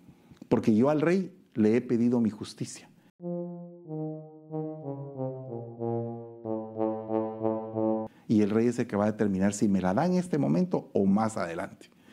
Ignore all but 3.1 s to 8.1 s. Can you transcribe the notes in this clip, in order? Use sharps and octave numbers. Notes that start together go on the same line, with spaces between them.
F3
D#3
D#3
C#3
C3
A#2
A#2
A2
A2
A2
A2
A2